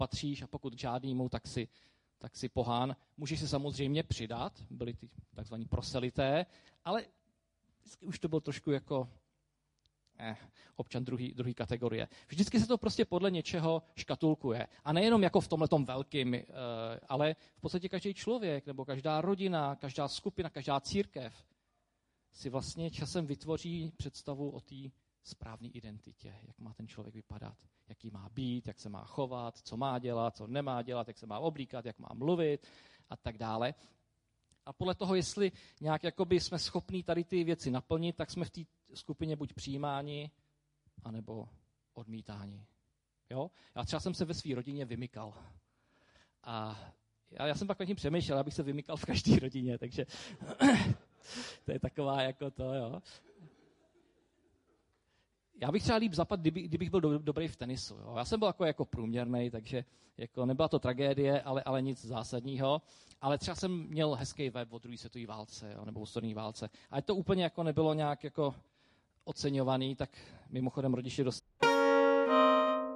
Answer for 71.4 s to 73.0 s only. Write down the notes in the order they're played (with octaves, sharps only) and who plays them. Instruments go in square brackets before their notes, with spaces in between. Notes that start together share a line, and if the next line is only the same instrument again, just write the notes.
[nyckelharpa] C#4 [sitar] A#4
[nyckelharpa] C4 D#5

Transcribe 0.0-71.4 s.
patříš a pokud žádnýmu, tak si, tak si pohán. Můžeš si samozřejmě přidat, byli ty takzvaní proselité, ale vždycky už to bylo trošku jako eh, občan druhý, druhý kategorie. Vždycky se to prostě podle něčeho škatulkuje. A nejenom jako v tomhle velkým, eh, ale v podstatě každý člověk, nebo každá rodina, každá skupina, každá církev si vlastně časem vytvoří představu o té správné identitě, jak má ten člověk vypadat, jaký má být, jak se má chovat, co má dělat, co nemá dělat, jak se má oblíkat, jak má mluvit a tak dále. A podle toho, jestli nějak jakoby jsme schopní tady ty věci naplnit, tak jsme v té skupině buď přijímáni, anebo odmítáni. Jo? Já třeba jsem se ve své rodině vymykal. A já, já jsem pak nad tím přemýšlel, abych se vymykal v každé rodině, takže to je taková jako to, jo já bych třeba líp zapad, kdyby, kdybych byl do, dobrý v tenisu. Jo. Já jsem byl jako, jako průměrný, takže jako nebyla to tragédie, ale, ale nic zásadního. Ale třeba jsem měl hezký web o druhé světové válce, jo, nebo o válce. A to úplně jako nebylo nějak jako oceňovaný, tak mimochodem rodiče, kdo